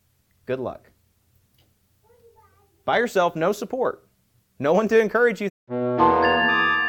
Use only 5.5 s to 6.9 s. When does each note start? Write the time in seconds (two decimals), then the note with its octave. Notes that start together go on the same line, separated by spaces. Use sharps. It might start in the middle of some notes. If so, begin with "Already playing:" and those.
5.69 B2
5.98 E2 A#3 B3 E4 A5 C6
6.23 G#6 A6 F7
6.48 D6 D#6